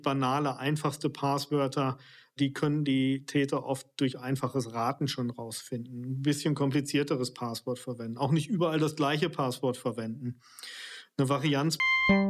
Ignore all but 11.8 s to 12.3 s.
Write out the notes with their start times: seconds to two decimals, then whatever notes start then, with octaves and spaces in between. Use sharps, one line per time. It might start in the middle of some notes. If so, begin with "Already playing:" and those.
Already playing: C6
12.09 G3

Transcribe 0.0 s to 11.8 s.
banale, einfachste Passwörter, die können die Täter oft durch einfaches Raten schon rausfinden. Ein bisschen komplizierteres Passwort verwenden. Auch nicht überall das gleiche Passwort verwenden. Eine Varianz